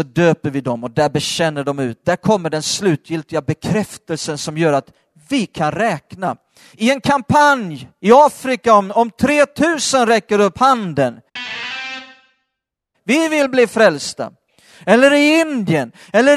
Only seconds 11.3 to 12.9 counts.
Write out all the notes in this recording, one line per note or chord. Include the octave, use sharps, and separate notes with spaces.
B3
A3
A#3
B3
C4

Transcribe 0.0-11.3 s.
döper vi dem och där bekänner de ut. Där kommer den slutgiltiga bekräftelsen som gör att vi kan räkna. I en kampanj i Afrika om, om 3000 räcker upp handen.